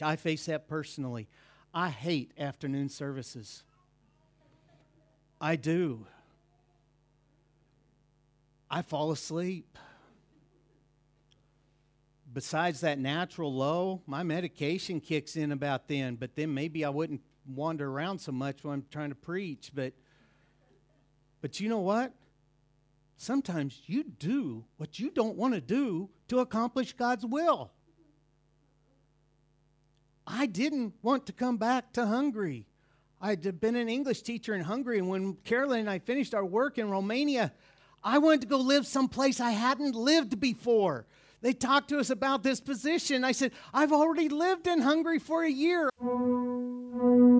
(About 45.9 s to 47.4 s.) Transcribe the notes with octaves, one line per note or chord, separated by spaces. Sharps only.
B3
B3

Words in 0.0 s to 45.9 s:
I face that personally. I hate afternoon services. I do. I fall asleep. Besides that natural low, my medication kicks in about then, but then maybe I wouldn't wander around so much when I'm trying to preach. But, but you know what? Sometimes you do what you don't want to do to accomplish God's will. I didn't want to come back to Hungary. I'd been an English teacher in Hungary, and when Carolyn and I finished our work in Romania, I wanted to go live someplace I hadn't lived before. They talked to us about this position. I said, I've already lived in Hungary for a year.